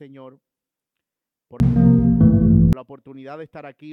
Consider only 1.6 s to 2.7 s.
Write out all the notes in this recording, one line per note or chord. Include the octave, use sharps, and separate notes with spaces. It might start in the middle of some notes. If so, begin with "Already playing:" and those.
Already playing: C2 C3 F3 A#3
C3 F3 A#3
A1
G2 E3 A3
A1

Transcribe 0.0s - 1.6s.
Señor, por